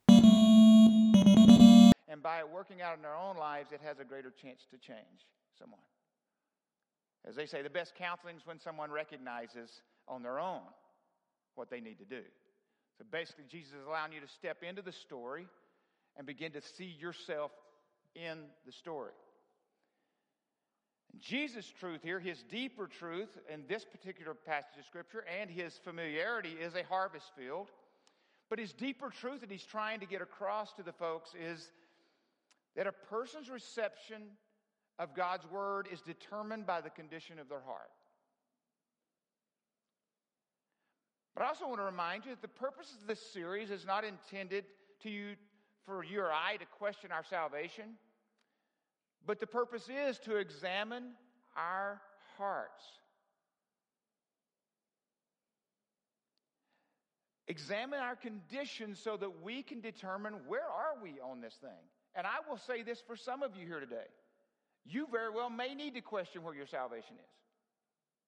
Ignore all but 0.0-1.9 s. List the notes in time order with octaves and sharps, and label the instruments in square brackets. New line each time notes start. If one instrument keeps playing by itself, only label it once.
[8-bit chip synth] G3 A#3
A3
G3
G3
A3
G3 A#3
G3 A#3